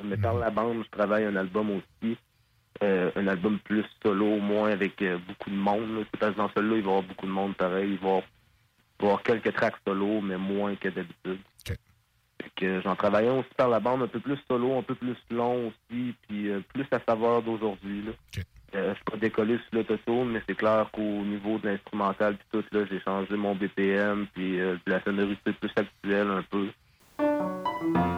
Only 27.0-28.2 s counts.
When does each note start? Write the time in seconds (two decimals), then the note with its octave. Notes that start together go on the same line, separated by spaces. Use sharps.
27.19 D4
27.40 F#3
27.65 B5
27.81 E3
27.95 F2